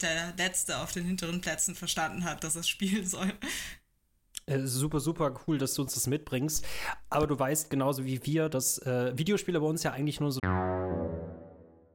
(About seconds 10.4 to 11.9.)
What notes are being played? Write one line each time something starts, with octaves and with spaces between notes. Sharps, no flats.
F#2
E2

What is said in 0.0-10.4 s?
der letzte auf den hinteren Plätzen verstanden hat, dass es spielen soll. Äh, super, super cool, dass du uns das mitbringst. Aber du weißt genauso wie wir, dass äh, Videospiele bei uns ja eigentlich nur so